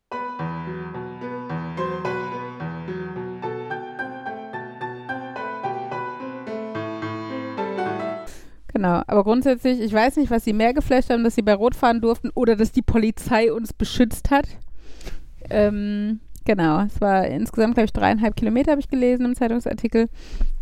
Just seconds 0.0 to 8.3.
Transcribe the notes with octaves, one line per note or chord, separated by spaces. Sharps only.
B3 B4 B5
E2
F#3
B2
B3
E2
F#3 C5 C6
B2 B4 B5
B3
E2
F#3
B2
B2 A4 A5
B2 G5 G6
C4 G5 G6
A3 G5 G6
B2 A5 A6
B2 A5 A6
C4 G5 G6
A3 B4 B5
B2 G4 G5
B2 B4 B5
C4
A3
A2
A2
C4
G3 A4 A5
F#4 F#5
A2
E5